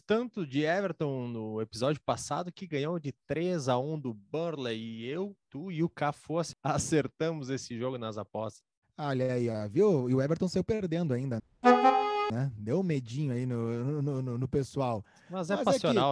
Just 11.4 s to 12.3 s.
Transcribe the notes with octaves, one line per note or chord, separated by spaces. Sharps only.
B3 G#4
C4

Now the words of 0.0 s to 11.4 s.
tanto de Everton no episódio passado que ganhou de 3 a 1 do Burley e eu, tu e o Cafu acertamos esse jogo nas apostas. Olha aí, ó, viu? E o Everton saiu perdendo ainda,